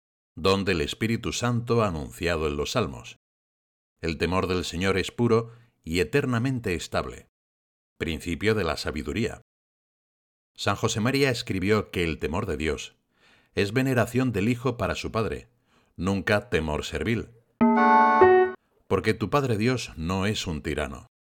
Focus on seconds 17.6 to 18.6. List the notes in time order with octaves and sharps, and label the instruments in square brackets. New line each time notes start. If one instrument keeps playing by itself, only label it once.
[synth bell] A#3
[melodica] A3 D4 F#5
[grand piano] F#4